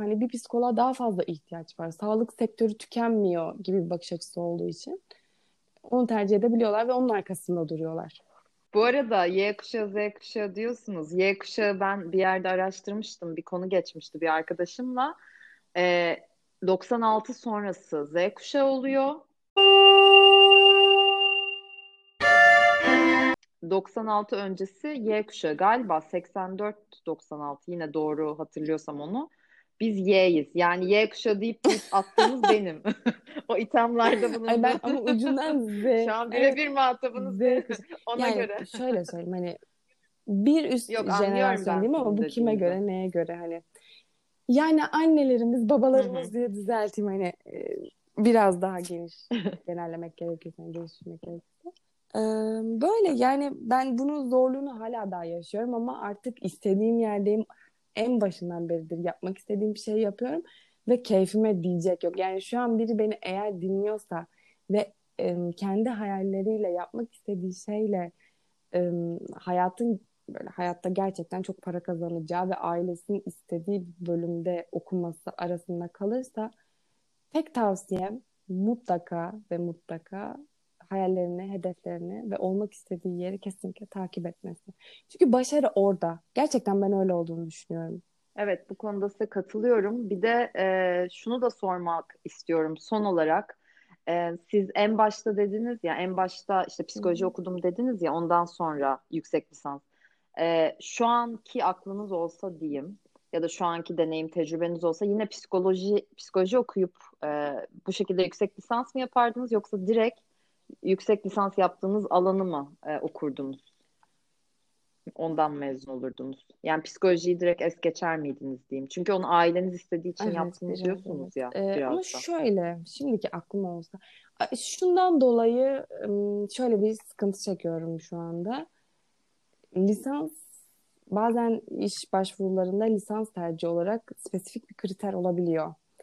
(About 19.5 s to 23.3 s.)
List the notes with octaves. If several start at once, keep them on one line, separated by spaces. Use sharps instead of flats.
G4 F7
D5 F5
C4 E4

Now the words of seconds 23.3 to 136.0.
96 öncesi Y kuşağı galiba 84-96 yine doğru hatırlıyorsam onu. Biz Y'yiz. Yani Y kuşağı deyip attığımız benim. o ithamlarda bulundu. Ay ben ama ucundan Z. Şu an birebir muhatabınız Z kuşağı. ona yani göre. şöyle söyleyeyim hani bir üst Yok, jenerasyon değil mi ama bu kime dediğinizi. göre neye göre hani yani annelerimiz babalarımız diye düzelteyim hani e, biraz daha geniş genellemek gerekirse hani geliştirmek gerekirse. Ee, böyle yani ben bunun zorluğunu hala daha yaşıyorum ama artık istediğim yerdeyim en başından beridir yapmak istediğim bir şey yapıyorum ve keyfime diyecek yok. Yani şu an biri beni eğer dinliyorsa ve e, kendi hayalleriyle yapmak istediği şeyle e, hayatın böyle hayatta gerçekten çok para kazanacağı ve ailesinin istediği bir bölümde okuması arasında kalırsa tek tavsiyem mutlaka ve mutlaka hayallerini, hedeflerini ve olmak istediği yeri kesinlikle takip etmesi. Çünkü başarı orada. Gerçekten ben öyle olduğunu düşünüyorum. Evet, bu konuda size katılıyorum. Bir de e, şunu da sormak istiyorum son olarak. E, siz en başta dediniz ya, en başta işte psikoloji hı. okudum dediniz ya, ondan sonra yüksek lisans. E, şu anki aklınız olsa diyeyim ya da şu anki deneyim tecrübeniz olsa yine psikoloji psikoloji okuyup e, bu şekilde yüksek lisans mı yapardınız yoksa direkt yüksek lisans yaptığınız alanı mı e, okurdunuz? Ondan mezun olurdunuz. Yani psikolojiyi direkt es geçer miydiniz diyeyim. Çünkü onu aileniz istediği için Evet, yaptınız diyorsunuz evet. ya Ee, biraz ama da. şöyle, şimdiki aklım olsa, şundan dolayı şöyle bir sıkıntı çekiyorum şu anda. Lisans, bazen iş başvurularında lisans tercih olarak spesifik bir kriter olabiliyor.